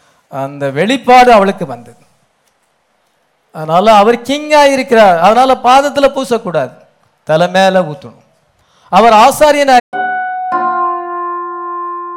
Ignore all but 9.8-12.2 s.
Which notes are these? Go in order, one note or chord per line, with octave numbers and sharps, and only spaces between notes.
F#5
F4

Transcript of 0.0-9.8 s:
அந்த வெளிப்பாடு அவளுக்கு வந்தது. அதனால அவர் கிங்காக இருக்கிறார். அதனால பாதத்தில் பூசக்கூடாது. தலை மேலே ஊற்றணும் அவர் ஆசாரியனாக